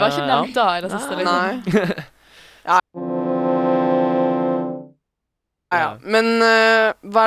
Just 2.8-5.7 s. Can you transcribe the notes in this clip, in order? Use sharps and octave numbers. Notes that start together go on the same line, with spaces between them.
D3 E3 F3 C4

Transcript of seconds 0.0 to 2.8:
har ikke eh, ja. nevnt det i det siste, liksom. Nei. Ja,